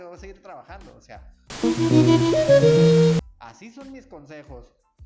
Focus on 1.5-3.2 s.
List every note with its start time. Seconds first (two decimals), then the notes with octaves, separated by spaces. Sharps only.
1.62 A#3 E4
1.77 B2 E4
1.91 B2 D#4
2.06 E4
2.20 E4
2.33 D#5
2.48 C#3 C#5
2.62 D#3 A#4
2.77 E3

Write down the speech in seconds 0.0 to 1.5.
Voy a seguir trabajando. O sea,